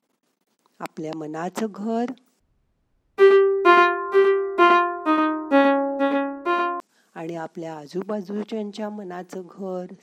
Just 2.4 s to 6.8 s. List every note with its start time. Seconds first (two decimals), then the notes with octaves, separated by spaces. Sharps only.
3.19 G4
3.66 F4
4.12 G4
4.59 F4
5.06 D#4
5.52 C#4
6.00 C#4
6.46 F4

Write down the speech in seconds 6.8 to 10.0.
आणि आपल्या आजूबाजूच्यांच्या मनाचं घर